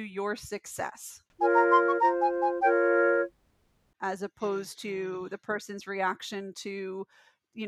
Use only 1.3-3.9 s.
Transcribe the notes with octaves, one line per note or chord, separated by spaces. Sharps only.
F4 A#4 C#5 G#5
A#5
C6
C#6
F4 C5 A#5
G#5
G#5
F4 A#4 C#5 G5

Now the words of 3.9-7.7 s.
as mm, opposed to the person's reaction to you